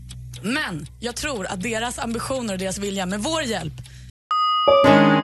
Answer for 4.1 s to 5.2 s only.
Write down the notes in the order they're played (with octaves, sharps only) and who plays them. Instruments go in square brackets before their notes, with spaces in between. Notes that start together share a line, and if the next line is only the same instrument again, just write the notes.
[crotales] D#6
[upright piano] C#5 [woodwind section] D6
[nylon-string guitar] D#3 C#4 D4 [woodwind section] G#3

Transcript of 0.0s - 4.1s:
Men jag tror att deras ambitioner och deras vilja med vår hjälp